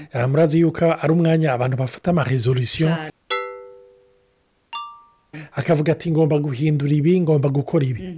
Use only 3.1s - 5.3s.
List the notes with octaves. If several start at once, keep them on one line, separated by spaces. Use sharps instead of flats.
G4 B4 A5 E6 B6 C7
A#5 D6